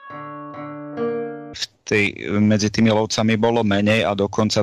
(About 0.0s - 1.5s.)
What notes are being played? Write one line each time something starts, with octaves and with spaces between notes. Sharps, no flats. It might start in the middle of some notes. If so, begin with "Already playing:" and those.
Already playing: C#5
D3
D3
A#3